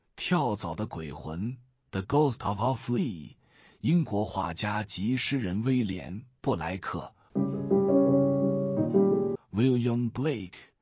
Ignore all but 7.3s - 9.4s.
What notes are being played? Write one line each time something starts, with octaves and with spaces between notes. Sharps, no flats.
C#3 G3 G4
G#3 G#4
G3 G4
C#4
C#3 C#4
G3
A#2 D#3 D#4
G3 G4
G3 G#3 G#4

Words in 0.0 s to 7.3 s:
跳蚤的鬼魂，The Ghost of a Flea。英国画家及诗人威廉·布莱克